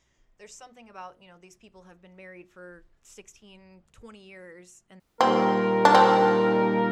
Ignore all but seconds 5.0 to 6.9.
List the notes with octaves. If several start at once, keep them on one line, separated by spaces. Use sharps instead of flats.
A#2 G3 A#3 C4 D#4 A#4
D4
C4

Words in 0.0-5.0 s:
there's something about you know these people have been married for 16 20 years and